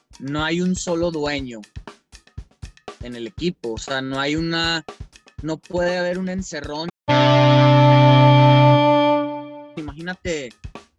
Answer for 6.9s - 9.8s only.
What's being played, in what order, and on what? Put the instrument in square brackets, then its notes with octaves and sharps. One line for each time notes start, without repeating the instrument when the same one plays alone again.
[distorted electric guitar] C3 [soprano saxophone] D4